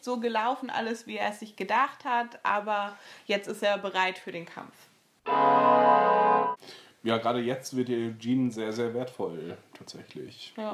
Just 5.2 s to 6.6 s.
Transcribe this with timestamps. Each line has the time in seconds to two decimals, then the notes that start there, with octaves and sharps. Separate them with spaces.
5.27 C#3 G#3 B3 A4 F5 B5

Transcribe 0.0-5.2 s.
so gelaufen alles, wie er es sich gedacht hat, aber jetzt ist er bereit für den Kampf.